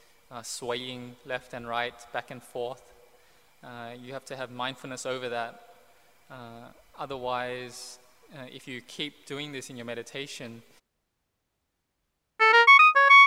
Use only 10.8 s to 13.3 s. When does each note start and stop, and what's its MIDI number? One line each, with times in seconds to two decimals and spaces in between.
12.40 12.51 69
12.53 12.62 70
12.68 12.75 85
12.79 12.89 87
12.95 13.09 73
13.10 13.24 85